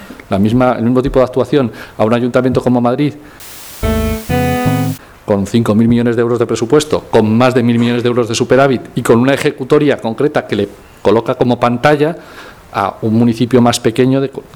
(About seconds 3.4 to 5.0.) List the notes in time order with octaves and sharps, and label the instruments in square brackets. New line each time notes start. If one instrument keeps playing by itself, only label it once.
[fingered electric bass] G#1 D#2 [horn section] A3
[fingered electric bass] F2 C#3 [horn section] G#3 B3
[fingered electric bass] A2 D#3 C4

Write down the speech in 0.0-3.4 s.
la misma, el mismo tipo de actuación a un ayuntamiento como Madrid,